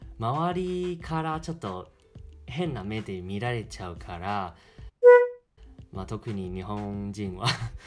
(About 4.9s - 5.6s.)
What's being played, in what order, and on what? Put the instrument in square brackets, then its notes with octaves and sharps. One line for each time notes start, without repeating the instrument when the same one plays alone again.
[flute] B4